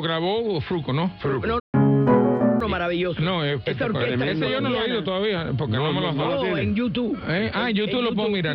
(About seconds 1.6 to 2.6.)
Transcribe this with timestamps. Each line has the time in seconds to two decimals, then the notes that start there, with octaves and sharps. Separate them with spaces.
1.74 C#3 G#3
2.07 B2 G#3 B4
2.24 C#5
2.40 B2 A3 D5